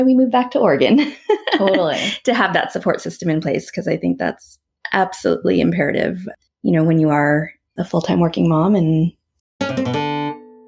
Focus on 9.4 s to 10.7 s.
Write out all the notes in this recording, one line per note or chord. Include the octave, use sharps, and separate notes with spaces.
C#4
C3
C4
B2
D3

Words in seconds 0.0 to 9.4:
we moved back to Oregon. Totally. to have that support system in place because I think that's absolutely imperative. You know, when you are a full time working mom and